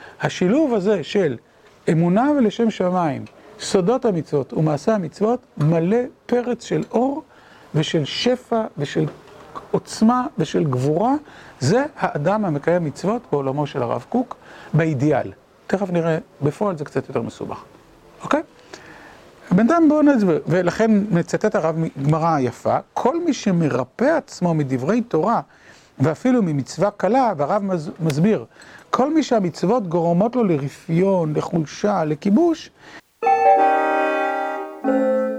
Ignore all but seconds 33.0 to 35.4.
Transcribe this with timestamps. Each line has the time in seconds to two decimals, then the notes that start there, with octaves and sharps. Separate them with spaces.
33.23 A#4 G5 A5
33.45 D5 G5
33.57 C#4 D#4 G4
34.84 A3 C#4 C5